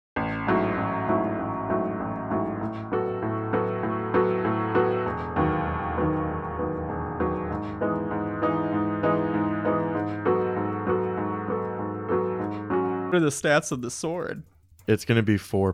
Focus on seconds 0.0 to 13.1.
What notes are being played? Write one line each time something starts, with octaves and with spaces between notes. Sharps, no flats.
A1
G#2 F#3 A3 E4
A1
G#2 F#3 A3 E4
A1
G#2 F#3 A3 E4
A1
G#2 F#3 A3 E4
A2
F#3 B3 F#4 A4
A2
F#3 B3 F#4 A4
A2
F#3 B3 F#4 A4
A2
F#3 B3 F#4 A4
E1
D#2 D#3 F#3 B3
E1
D#2 D#3 F#3 B3
E1
D#2 D#3 F#3 B3
E1
D#2 D#3 F#3 B3
G#2
E3 G#3 B3 D#4
G#2
E3 G#3 B3 D#4
G#2
E3 G#3 B3 D#4
G#2
E3 G#3 B3 D#4
G#2
F#3 B3 F#4 A4
G#2
F#3 B3 F#4 A4
G#2
F#3 B3 F#4 A4
G#2
F#3 B3 F#4 A4
G#2
F#3 C#4 F#4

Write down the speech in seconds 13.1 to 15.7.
are the stats of the sword? It's going to be four